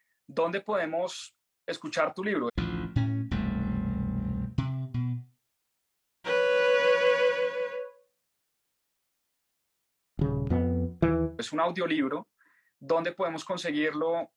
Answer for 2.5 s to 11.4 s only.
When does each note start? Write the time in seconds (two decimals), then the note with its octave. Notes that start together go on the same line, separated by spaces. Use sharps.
2.58 A1 D2 F3
2.96 A2 C#4
3.31 E1 C2 F#2 A3
4.58 C3
4.94 B2
6.25 B4 C#5
10.19 D#1 C#3
10.50 F2 B3
11.02 D#2 E3